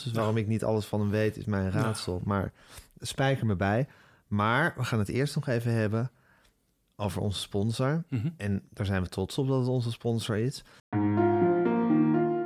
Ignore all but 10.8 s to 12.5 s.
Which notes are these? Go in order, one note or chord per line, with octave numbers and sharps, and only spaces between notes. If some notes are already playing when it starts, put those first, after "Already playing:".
G#2
F4
F3
A#3
D#3
F4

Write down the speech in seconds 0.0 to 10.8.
Dus waarom ik niet alles van hem weet, is mijn raadsel. Maar spijker me bij. Maar we gaan het eerst nog even hebben over onze sponsor. Mhm. En daar zijn we trots op dat het onze sponsor is.